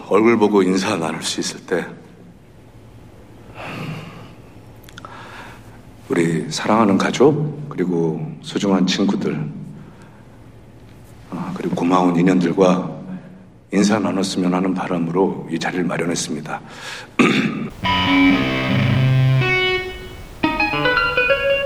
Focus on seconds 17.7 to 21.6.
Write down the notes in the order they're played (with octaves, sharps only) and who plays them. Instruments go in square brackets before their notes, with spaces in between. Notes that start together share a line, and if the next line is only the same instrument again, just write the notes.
[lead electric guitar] F#2 B5
C#4 F#5
G3 C4
G#2 C3
C3
F#4
[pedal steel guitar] D#4
G#5
D3
B4
F6
B4
C#5
C#5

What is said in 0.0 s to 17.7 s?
얼굴 보고 인사 나눌 수 있을 때 우리 사랑하는 가족 그리고 소중한 친구들 아, 그리고 고마운 인연들과 인사 나눴으면 하는 바람으로 이 자리를 마련했습니다.